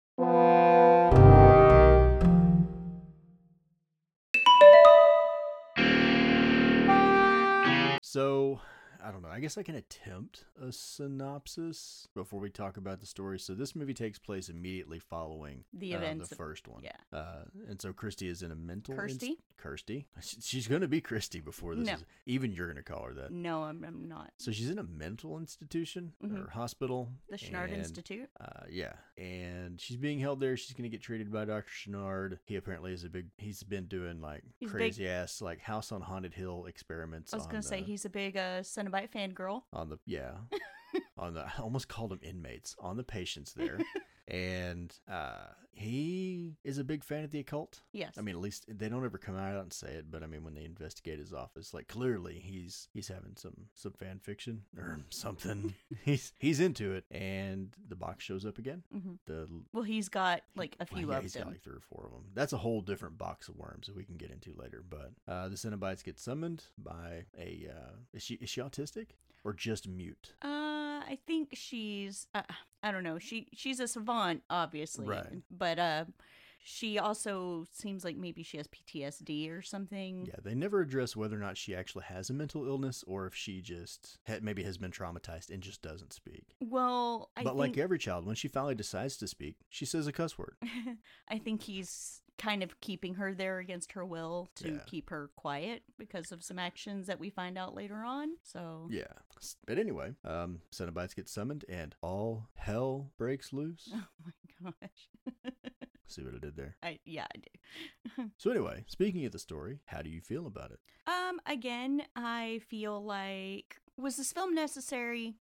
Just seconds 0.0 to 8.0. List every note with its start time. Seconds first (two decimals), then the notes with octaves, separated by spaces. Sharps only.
0.20 F3 B3
1.11 G1 C3 D#3 G4
1.70 B1
2.21 D#3 F3
4.34 E7
4.46 B5
4.61 D5
4.73 E5
4.85 D#6
5.78 D#1 A#3 C4
6.88 G4 G5
7.65 E2 C#3 C#4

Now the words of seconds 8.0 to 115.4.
So I don't know. I guess I can attempt a synopsis before we talk about the story. So this movie takes place immediately following The uh, events the first one. yeah. Uh, and so Christy is in a mental. Kirsty? Kirsty. She- She's going to be Christy before this No. is. Even you're going to call her that. No, I'm, I'm not. So she's in a mental institution Mhm. or hospital. The Channard and, Institute. Uh, yeah, and she's being held there. She's going to get treated by Doctor Channard. He apparently is a big. He's been doing like He's big. crazy ass like House on Haunted Hill experiments. I was gonna say he's a big uh, Cenobite fangirl. on the yeah on the I almost called them inmates on the patients there. and uh, he is a big fan of the occult. Yes. I mean, at least they don't ever come out and say it, but I mean, when they investigate his office, like clearly he's he's having some some fan fiction or something. he's he's into it, and the box shows up again. Mhm. The well, he's got like a well, few yeah, of he's them. got like three or four of them. That's a whole different box of worms that we can get into later. But uh, the Cenobites get summoned by a. Uh, is she is she autistic or just mute? Uh, I think she's. Uh, I don't know. She she's a savant, obviously. Right. But uh, she also seems like maybe she has PTSD or something. Yeah, they never address whether or not she actually has a mental illness or if she just ha- maybe has been traumatized and just doesn't speak. Well, I but think, like every child, when she finally decides to speak, she says a cuss word. I think he's kind of keeping her there against her will to Yeah. keep her quiet because of some actions that we find out later on. So Yeah. But anyway, um, Cenobites get summoned and all hell breaks loose. Oh my gosh. See what I did there? I yeah, I do. So anyway, speaking of the story, how do you feel about it? Um, again, I feel like was this film necessary?